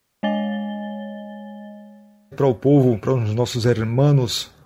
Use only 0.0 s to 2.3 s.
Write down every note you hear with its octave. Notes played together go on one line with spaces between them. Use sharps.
G#3 C#5 D#5 G#5 A6 G7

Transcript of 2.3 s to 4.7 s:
para o povo, para os nossos irmãos